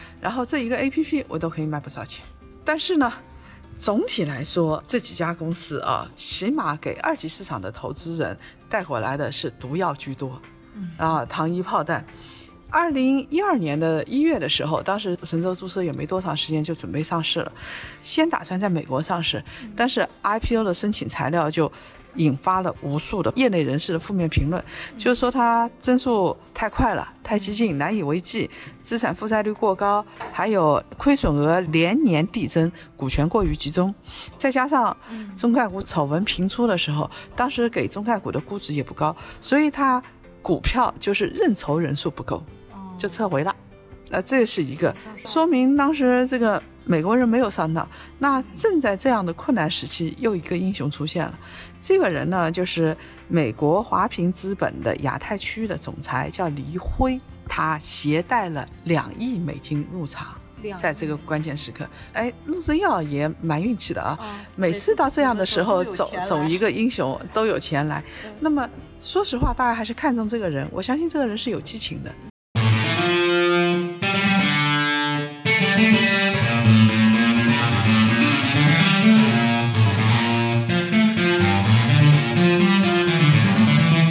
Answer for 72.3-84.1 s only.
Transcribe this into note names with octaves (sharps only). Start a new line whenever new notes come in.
A#2
A2
A2
E3
F3
G3
G3
G3
D3
A3
G3
A3
G3
C#3
A#2
A2
A2
A#2
A#2
C#3
A#2
G2
A2
A#2
D3
C#3
C#3
D3
E3
G3
A3
C#3
A#2
A2
G2
A2
A#2
F3
A3
F3
G2
A2
A#2
D3
D3
A#2
F3
G3
F3
E3
D3
A2
G2
A2
D3
E3
E3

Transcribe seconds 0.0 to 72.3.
然后这一个 APP 我都可以卖不少钱。但是呢，总体来说，这几家公司啊，起码给二级市场的投资人带回来的是毒药居多，啊，糖衣炮弹。二零一二年的一月的时候，当时神州注册也没多长时间就准备上市了，先打算在美国上市，但是 IPO 的申请材料就。引发了无数的业内人士的负面评论，就是说它增速太快了，太激进，难以为继，资产负债率过高，还有亏损额连年递增，股权过于集中，再加上中概股丑闻频出的时候，当时给中概股的估值也不高，所以它股票就是认筹人数不够，就撤回了。那这是一个说明，当时这个。美国人没有上当，那正在这样的困难时期，又一个英雄出现了。这个人呢，就是美国华平资本的亚太区的总裁，叫黎辉。他携带了两亿美金入场，在这个关键时刻，哎，陆正耀也蛮运气的啊。啊每次到这样的时候，走走一个英雄都有钱来。那么说实话，大家还是看重这个人。我相信这个人是有激情的，